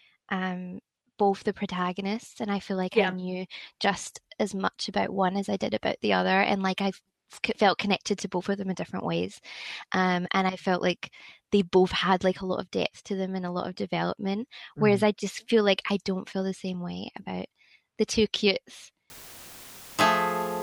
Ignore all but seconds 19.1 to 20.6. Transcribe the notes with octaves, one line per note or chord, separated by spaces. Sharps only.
F3 A3 G#4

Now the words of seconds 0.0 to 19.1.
um, both the protagonists, and I feel like Yeah. I knew just as much about one as I did about the other, and like I felt connected to both of them in different ways, um, and I felt like they both had like a lot of depth to them and a lot of development, whereas I just feel like I don't feel the same way about the two cutes